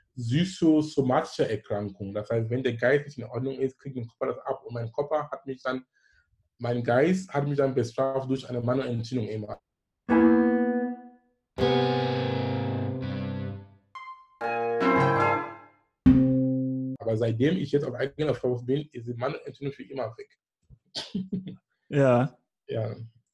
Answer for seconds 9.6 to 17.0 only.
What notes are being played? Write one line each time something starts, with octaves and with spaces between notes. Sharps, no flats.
A#3 B3 E4 G#5
G#2 C3 A#3 B3 G#5
G2
C6
A#2 G#5
F#3 C4 C#4 E4 C5
G#2 C#3 G#4 G5
G#2 D4 E4 G#4 F5
C4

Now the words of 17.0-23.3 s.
Aber seitdem ich jetzt auf eigener Faust bin, ist die Mandelentzündung für immer weg. ja. Ja.